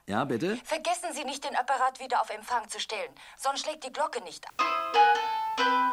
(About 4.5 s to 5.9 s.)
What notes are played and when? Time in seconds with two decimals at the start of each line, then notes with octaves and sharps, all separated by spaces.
4.59 E4 C5 D#6
4.94 A#4 F#5 G#5
5.15 A4
5.58 C4 B4 G6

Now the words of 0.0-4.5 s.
Ja, bitte? Vergessen Sie nicht, den Apparat wieder auf Empfang zu stellen, sonst schlägt die Glocke nicht